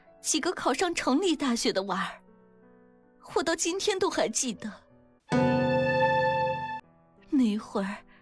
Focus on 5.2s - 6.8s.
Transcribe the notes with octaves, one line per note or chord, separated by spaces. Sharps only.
E1 F#2 C#3 B3 C5 A5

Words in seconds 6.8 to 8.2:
那会儿